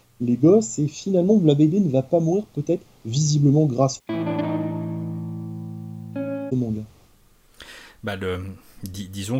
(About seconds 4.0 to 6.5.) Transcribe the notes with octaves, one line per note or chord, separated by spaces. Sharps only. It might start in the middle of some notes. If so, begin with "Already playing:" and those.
A2 E3 E4
D4
D4
D#4
C#4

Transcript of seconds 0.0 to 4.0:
les gosses, et finalement, la BD ne va pas mourir peut-être visiblement grâce